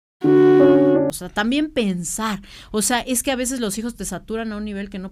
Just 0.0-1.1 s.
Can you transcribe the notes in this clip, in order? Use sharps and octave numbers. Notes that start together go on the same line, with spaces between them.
D3 F#4
C#4
D4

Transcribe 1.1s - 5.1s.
O sea, también pensar. O sea, es que a veces los hijos te saturan a un nivel que no